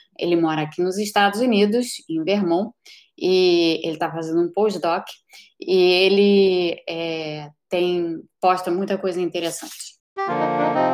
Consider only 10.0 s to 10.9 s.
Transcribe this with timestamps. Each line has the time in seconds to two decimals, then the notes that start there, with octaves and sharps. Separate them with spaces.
10.17 G4
10.28 D3 F3 A#3 F4
10.39 D#4
10.58 D4
10.62 D#4
10.74 C3 F3 C4 D#4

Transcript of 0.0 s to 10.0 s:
Ele mora aqui nos Estados Unidos, em Vermont, e ele está fazendo um postdoc e ele é, tem posta muita coisa interessante.